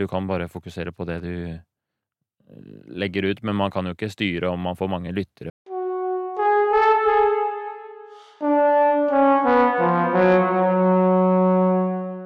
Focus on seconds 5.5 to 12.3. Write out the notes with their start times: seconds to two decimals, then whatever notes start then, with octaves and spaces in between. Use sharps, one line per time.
5.69 F#4
6.37 G#4
6.72 A4
7.05 G#4
8.42 D4
9.11 C#4
9.45 B3
9.79 F3
10.13 F#3
10.48 F#3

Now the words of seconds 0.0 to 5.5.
Du kan bare fokusere på det du eh, legger ut, men man kan jo ikke styre om man får mange lyttere.